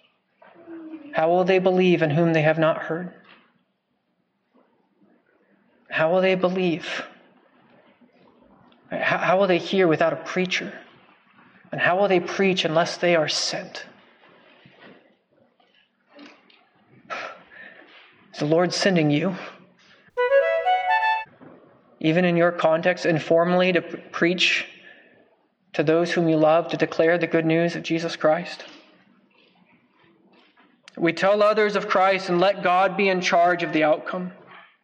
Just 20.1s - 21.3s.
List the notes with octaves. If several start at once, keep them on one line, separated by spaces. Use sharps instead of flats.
B4
C#5
E5
F#5
A5
A5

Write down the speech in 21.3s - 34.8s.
even in your context, informally to preach to those whom you love, to declare the good news of Jesus Christ? We tell others of Christ and let God be in charge of the outcome.